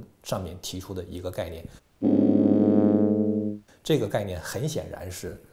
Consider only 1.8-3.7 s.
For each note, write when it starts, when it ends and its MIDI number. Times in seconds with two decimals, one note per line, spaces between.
2.03 3.10 31
2.03 3.53 44
2.03 2.54 61
2.58 3.50 57